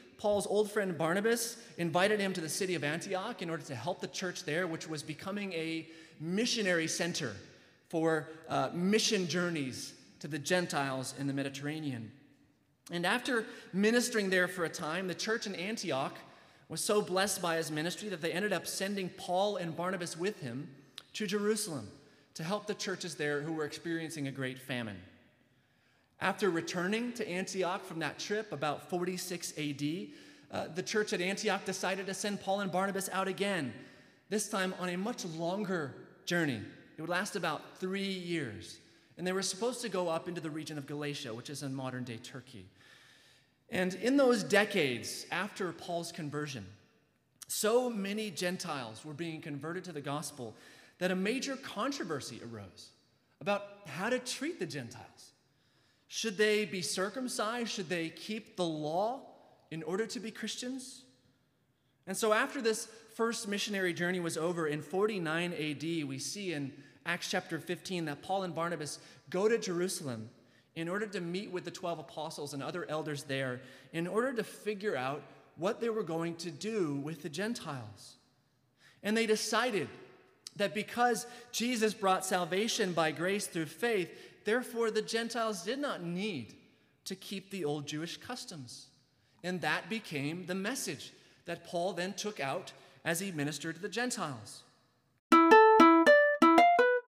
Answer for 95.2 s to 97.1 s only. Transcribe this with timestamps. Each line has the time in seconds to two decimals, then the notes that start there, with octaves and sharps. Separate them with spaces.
95.32 E4
95.51 A4
95.80 E4
96.06 D5
96.42 E4
96.58 F5
96.79 B4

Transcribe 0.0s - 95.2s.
Paul's old friend Barnabas invited him to the city of Antioch in order to help the church there, which was becoming a missionary center for uh, mission journeys to the Gentiles in the Mediterranean. And after ministering there for a time, the church in Antioch was so blessed by his ministry that they ended up sending Paul and Barnabas with him to Jerusalem to help the churches there who were experiencing a great famine. After returning to Antioch from that trip, about 46 AD, uh, the church at Antioch decided to send Paul and Barnabas out again, this time on a much longer journey. It would last about three years. And they were supposed to go up into the region of Galatia, which is in modern day Turkey. And in those decades after Paul's conversion, so many Gentiles were being converted to the gospel that a major controversy arose about how to treat the Gentiles. Should they be circumcised? Should they keep the law in order to be Christians? And so, after this first missionary journey was over in 49 AD, we see in Acts chapter 15 that Paul and Barnabas go to Jerusalem in order to meet with the 12 apostles and other elders there, in order to figure out what they were going to do with the Gentiles. And they decided that because Jesus brought salvation by grace through faith, therefore the Gentiles did not need to keep the old Jewish customs. And that became the message that Paul then took out as he ministered to the Gentiles.